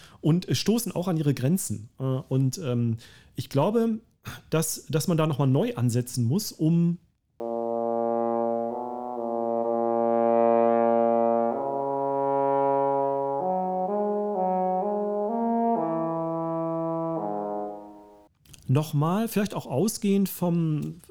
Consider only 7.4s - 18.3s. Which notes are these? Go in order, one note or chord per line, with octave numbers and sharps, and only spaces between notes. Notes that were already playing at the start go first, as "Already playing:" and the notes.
Already playing: A#2
B2
A#2
A#2
C#3
F#3
G#3
F#3
G#3
A#3
E3
G#2